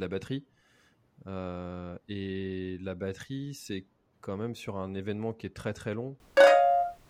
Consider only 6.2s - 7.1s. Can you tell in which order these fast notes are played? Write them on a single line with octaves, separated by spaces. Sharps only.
C#5 F#5 F5 D#5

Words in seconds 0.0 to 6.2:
la batterie. et la batterie c'est quand même sur un événement qui est très très long.